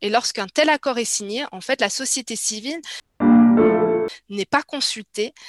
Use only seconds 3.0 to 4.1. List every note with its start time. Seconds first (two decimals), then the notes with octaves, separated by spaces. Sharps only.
3.20 A#2 G3 A#3 D4
3.57 F3 A3 E4 A4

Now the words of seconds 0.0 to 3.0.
Et lorsqu'un tel accord est signé, en fait, la société civile